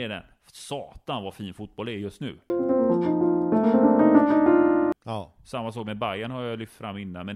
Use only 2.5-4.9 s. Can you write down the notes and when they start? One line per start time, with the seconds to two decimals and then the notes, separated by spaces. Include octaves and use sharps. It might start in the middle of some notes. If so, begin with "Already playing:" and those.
Already playing: F4 C5
2.59 C4
2.69 C4
2.79 A#3
2.89 F3
3.05 D#4
3.21 F4
3.52 A3
3.63 A#3
3.73 C4
3.83 D4
3.99 D#4
4.15 D4
4.30 D#4
4.46 F4